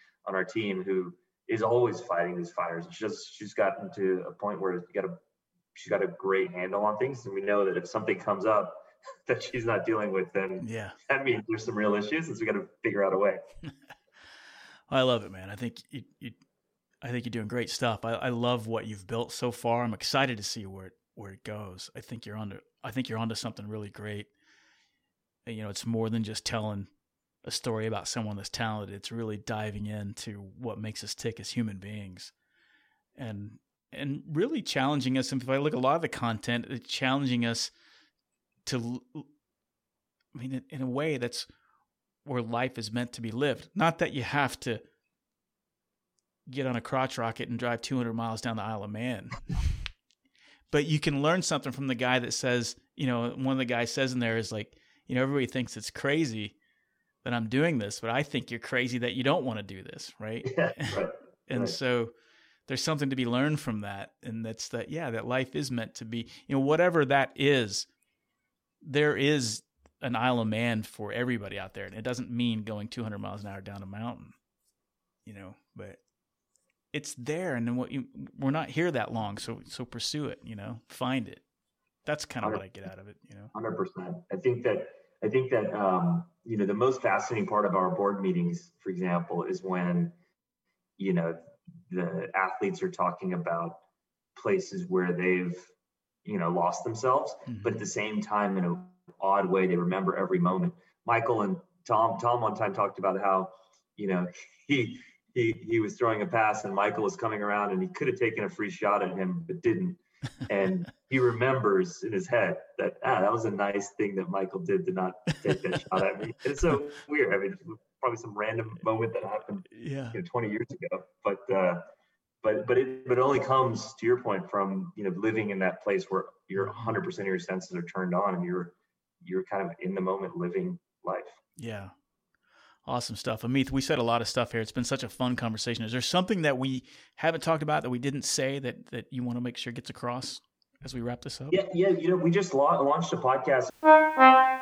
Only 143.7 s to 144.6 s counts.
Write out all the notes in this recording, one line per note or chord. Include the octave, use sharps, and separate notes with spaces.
D#4
C4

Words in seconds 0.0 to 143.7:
on our team who is always fighting these fires, and she's she's gotten to a point where you got a she's got a great handle on things, and we know that if something comes up that she's not dealing with, then yeah, that means there's some real issues, and so we got to figure out a way. I love it, man. I think you, you I think you're doing great stuff. I, I love what you've built so far. I'm excited to see where it where it goes. I think you're onto I think you're onto something really great. And, you know, it's more than just telling a story about someone that's talented. It's really diving into what makes us tick as human beings, and and really challenging us. And if I look at a lot of the content, it's challenging us to. I mean, in a way that's where life is meant to be lived. Not that you have to get on a crotch rocket and drive 200 miles down the Isle of Man. but you can learn something from the guy that says, you know, one of the guys says in there is like, you know, everybody thinks it's crazy that I'm doing this, but I think you're crazy that you don't want to do this, right? Yeah, right and right. so there's something to be learned from that. And that's that, yeah, that life is meant to be, you know, whatever that is, there is an Isle of Man for everybody out there. And it doesn't mean going 200 miles an hour down a mountain, you know, but it's there. And then what you, we're not here that long. So, so pursue it, you know, find it. That's kind of what I get out of it, you know. Hundred percent. I think that, I think that, um, you know, the most fascinating part of our board meetings, for example, is when, you know, the athletes are talking about places where they've, you know, lost themselves, mm-hmm. but at the same time, in a odd way they remember every moment. Michael and Tom, Tom one time talked about how, you know, he he he was throwing a pass and Michael was coming around and he could have taken a free shot at him but didn't. And he remembers in his head that ah, that was a nice thing that Michael did to not take that shot at me. It's so weird. I mean, probably some random moment that happened yeah. You know, 20 years ago. But uh, but but it but it only comes to your point from you know living in that place where you're 100 percent of your senses are turned on and you're you're kind of in the moment living life. Yeah. Awesome stuff. Amit, we said a lot of stuff here. It's been such a fun conversation. Is there something that we haven't talked about that we didn't say that, that you want to make sure gets across as we wrap this up? Yeah, yeah. You know, we just launched a podcast.